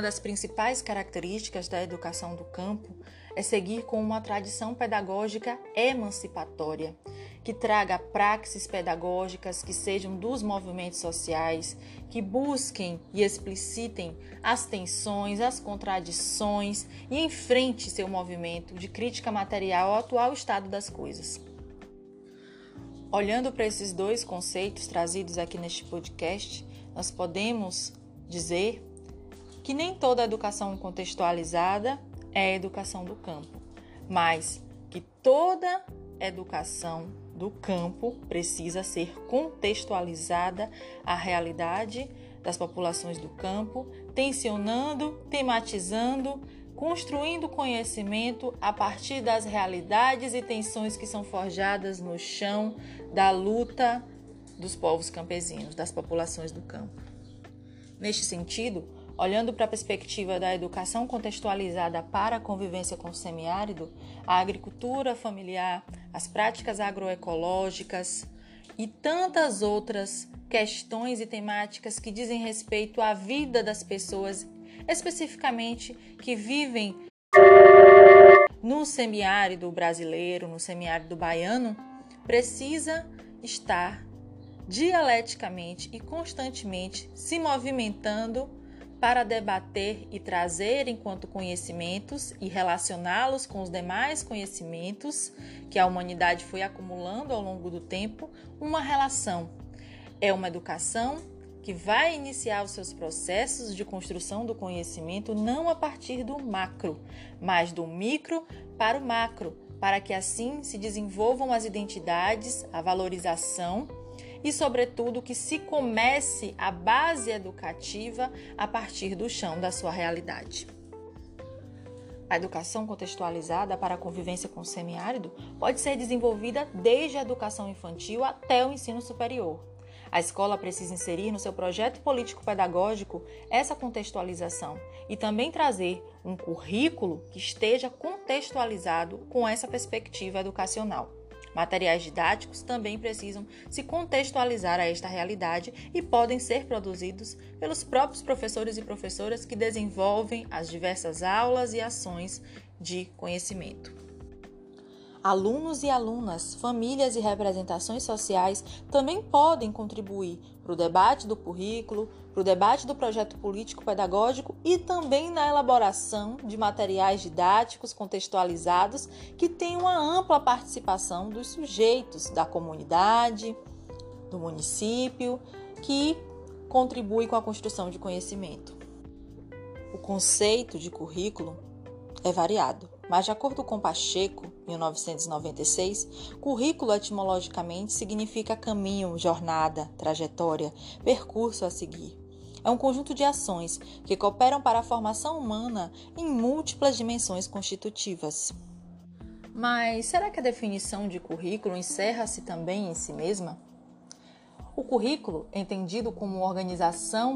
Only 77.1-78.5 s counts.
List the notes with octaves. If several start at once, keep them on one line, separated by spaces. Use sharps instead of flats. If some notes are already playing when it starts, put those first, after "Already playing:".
F#4 G4 D5 D#5 F5